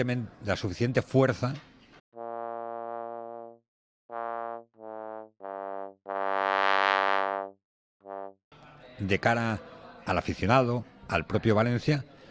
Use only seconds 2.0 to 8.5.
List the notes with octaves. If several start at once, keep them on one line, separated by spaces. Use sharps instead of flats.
A#2
A#2
A2
G2
G2
G2